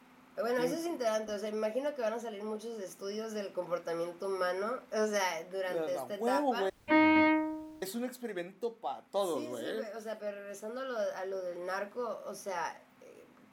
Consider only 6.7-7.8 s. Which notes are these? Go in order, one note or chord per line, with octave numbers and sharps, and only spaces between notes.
D#4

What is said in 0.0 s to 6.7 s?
Bueno, eso es interesante, o sea, imagino que van a salir muchos estudios del comportamiento humano, o sea, durante A esta huevo, etapa.